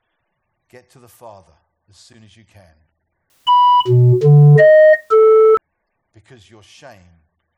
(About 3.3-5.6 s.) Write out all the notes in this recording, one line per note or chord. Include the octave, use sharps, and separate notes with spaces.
B5
B2
D3
D#5
A4